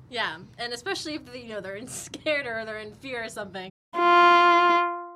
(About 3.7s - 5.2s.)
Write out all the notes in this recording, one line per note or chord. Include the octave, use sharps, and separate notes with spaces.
F4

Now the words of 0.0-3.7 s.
Yeah, and especially if you know they're in scared or they're in fear or something.